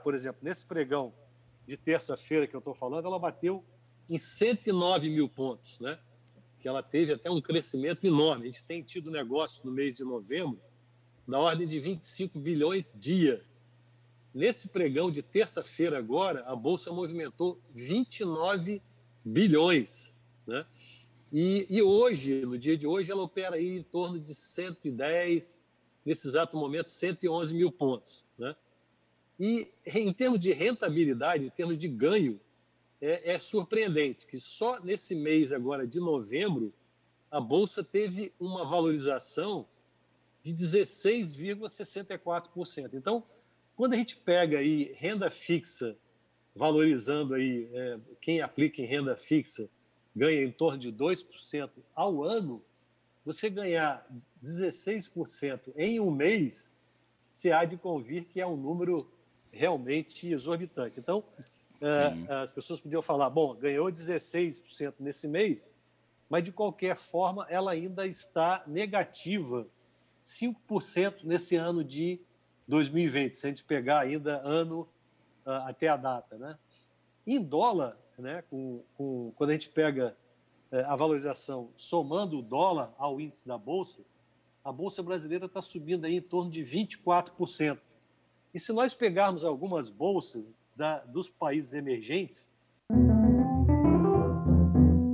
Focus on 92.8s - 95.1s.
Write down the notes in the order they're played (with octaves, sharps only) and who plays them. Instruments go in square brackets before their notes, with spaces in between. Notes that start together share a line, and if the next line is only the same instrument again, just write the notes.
[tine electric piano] A3
E2 B2 B3
A3
D2 C3 E3 B3
C4
E2 B2
D4
D2 C3 F3 E4
F4
G4
F2 C3 E3 F4
E2 D3 F3
E2 D3 F3 B3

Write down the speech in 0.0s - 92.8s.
Por exemplo, nesse pregão de terça-feira que eu estou falando, ela bateu em 109 mil pontos, né? que ela teve até um crescimento enorme. A gente tem tido negócio no mês de novembro da ordem de 25 bilhões dia Nesse pregão de terça-feira agora, a Bolsa movimentou 29 bilhões. Né? E, e, hoje, no dia de hoje, ela opera aí em torno de 110, nesse exato momento, 111 mil pontos. Né? E em termos de rentabilidade, em termos de ganho, é, é surpreendente que só nesse mês agora de novembro, a Bolsa teve uma valorização de 16,64%. Então, quando a gente pega aí renda fixa, valorizando aí, é, quem aplica em renda fixa ganha em torno de 2% ao ano, você ganhar 16% em um mês, você há de convir que é um número realmente exorbitante. Então, é, as pessoas podiam falar, bom, ganhou 16% nesse mês, mas de qualquer forma ela ainda está negativa 5% nesse ano de 2020, se a gente pegar ainda ano uh, até a data. Né? Em dólar, né, com, com, quando a gente pega uh, a valorização somando o dólar ao índice da Bolsa, a Bolsa brasileira está subindo aí em torno de 24%. E se nós pegarmos algumas bolsas da, dos países emergentes,